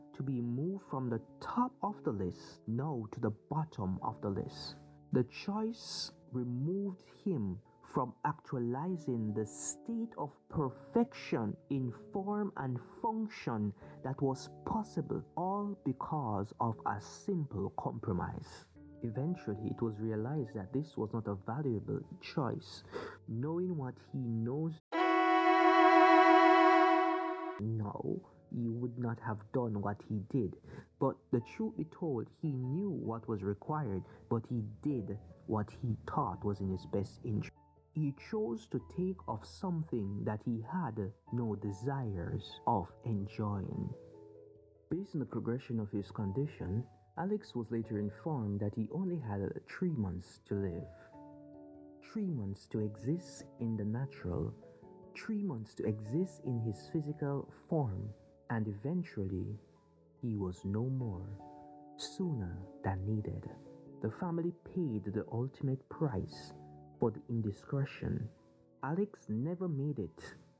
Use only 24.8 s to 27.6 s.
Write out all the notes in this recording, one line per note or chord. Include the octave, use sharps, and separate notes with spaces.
E4 F#4